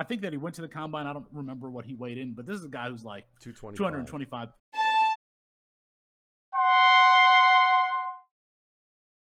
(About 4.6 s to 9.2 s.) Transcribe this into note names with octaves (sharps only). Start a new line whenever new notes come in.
A5
F#5 C6